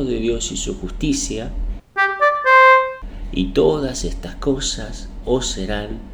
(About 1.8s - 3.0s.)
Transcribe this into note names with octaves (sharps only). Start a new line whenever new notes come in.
G4
D5
C5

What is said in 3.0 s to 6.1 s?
y todas estas cosas os serán